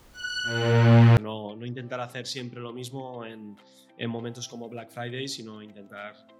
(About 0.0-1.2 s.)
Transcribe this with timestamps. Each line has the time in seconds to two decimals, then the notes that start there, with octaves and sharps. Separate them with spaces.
0.12 F#6
0.43 A#2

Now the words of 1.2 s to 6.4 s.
no, no intentar hacer siempre lo mismo en, en, momentos como Black Friday, sino intentar